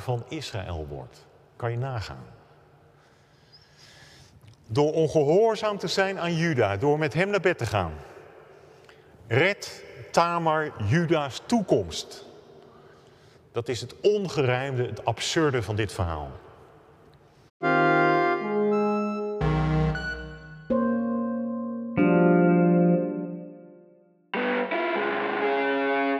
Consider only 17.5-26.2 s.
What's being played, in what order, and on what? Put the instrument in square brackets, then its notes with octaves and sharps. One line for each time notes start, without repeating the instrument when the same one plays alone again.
[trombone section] D#3 C4 [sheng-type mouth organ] F4 G4 F5
[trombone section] G#3 G#4
[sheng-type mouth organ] E6
[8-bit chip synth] B1 D#3
F#6
[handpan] A#3 C5 C#5
[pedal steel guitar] F3 [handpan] G3 D4 F#4
[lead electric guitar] G3 B3
E4 F4
C3 G#3
C#4 G#4